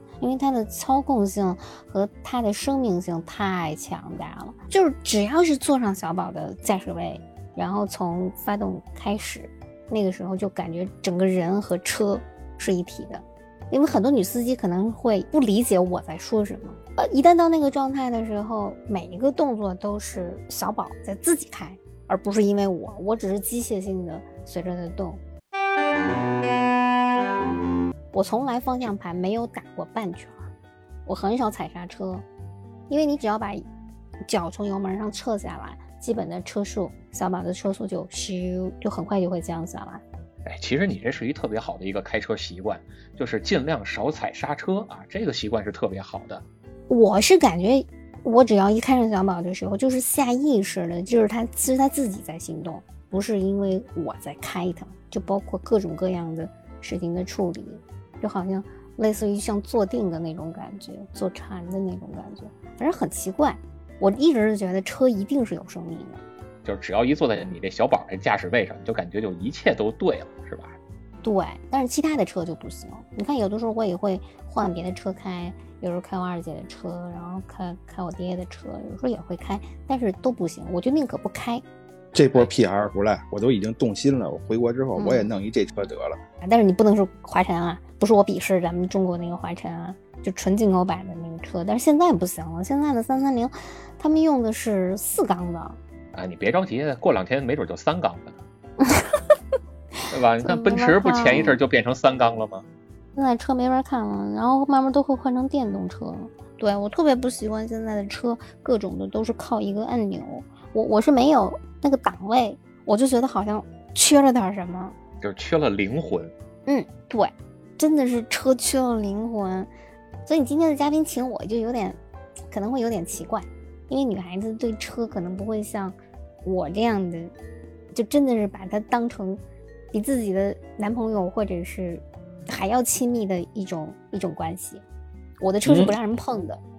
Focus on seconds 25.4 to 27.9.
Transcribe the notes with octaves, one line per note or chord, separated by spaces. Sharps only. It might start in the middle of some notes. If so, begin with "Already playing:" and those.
G4
D4
F#2
B2
B3
G3
F2
F2